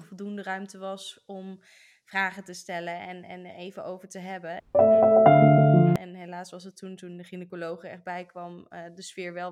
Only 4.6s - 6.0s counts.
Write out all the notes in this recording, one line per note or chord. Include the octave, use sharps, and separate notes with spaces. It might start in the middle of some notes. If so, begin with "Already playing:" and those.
D5
A3 E5
A3
E5
A3
E5
D3 F5
D3
D3
F3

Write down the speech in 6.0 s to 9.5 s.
En helaas was het toen, toen de gynaecoloog er echt bij kwam, de sfeer wel